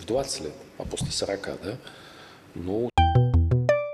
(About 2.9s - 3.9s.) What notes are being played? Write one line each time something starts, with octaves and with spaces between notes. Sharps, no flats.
E2 G5
B2
E2
B2
D5